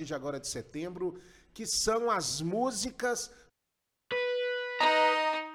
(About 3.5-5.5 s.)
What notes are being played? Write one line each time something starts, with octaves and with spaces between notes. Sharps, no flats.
B4
D#4 D#5 A#5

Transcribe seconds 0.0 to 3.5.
de agora de setembro, que são as músicas